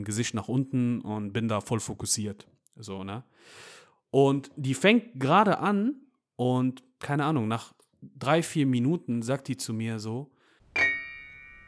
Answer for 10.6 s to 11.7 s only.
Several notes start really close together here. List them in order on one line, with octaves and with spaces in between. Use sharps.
D7 C#7 A#6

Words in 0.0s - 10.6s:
Gesicht nach unten und bin da voll fokussiert. So, ne? Und die fängt gerade an und keine Ahnung, nach drei, vier Minuten sagt die zu mir so,